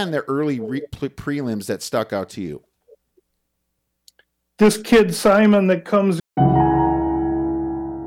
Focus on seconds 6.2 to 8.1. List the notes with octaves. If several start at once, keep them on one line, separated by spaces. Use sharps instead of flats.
C#2 C#3 E3 F#5
A#5
G#5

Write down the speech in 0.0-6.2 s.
on the early re- prelims that stuck out to you? This kid Saaiman that comes